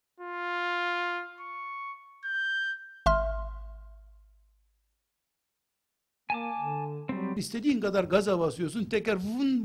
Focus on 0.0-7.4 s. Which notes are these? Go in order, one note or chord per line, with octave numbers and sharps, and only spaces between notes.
F4
C#6
G6
G#1 E5 C6 F6
A#3 G#5 A5 D6
D3
F#3 G3 C4